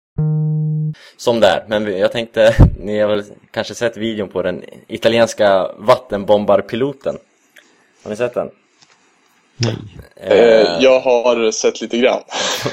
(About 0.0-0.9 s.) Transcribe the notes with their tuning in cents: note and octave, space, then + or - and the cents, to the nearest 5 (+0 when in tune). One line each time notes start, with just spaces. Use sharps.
D#3 -20